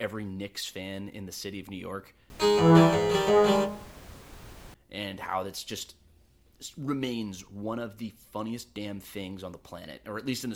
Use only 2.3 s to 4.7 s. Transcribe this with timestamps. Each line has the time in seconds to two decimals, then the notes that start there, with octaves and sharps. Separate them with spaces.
2.40 G#3 D#4
2.58 G#2 E3
2.75 D#3 G3
2.93 G#2
3.10 D#3 G3
3.27 G#2 G#3
3.44 D#3 G3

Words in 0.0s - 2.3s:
every Knicks fan in the city of New York,